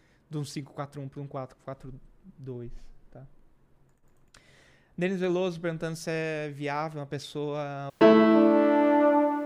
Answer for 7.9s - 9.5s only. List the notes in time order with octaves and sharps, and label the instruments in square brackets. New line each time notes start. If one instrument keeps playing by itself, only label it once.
[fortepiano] A3 E4
[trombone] D4